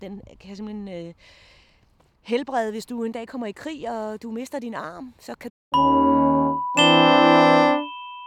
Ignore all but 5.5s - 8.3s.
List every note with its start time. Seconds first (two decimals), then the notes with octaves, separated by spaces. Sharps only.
5.74 D#2 C#4 B5
6.77 E3 C4 D4 E7 G7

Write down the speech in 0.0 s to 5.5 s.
Den kan simpelthen øh, helbrede, hvis du en dag kommer i krig, og du mister din arm, så kan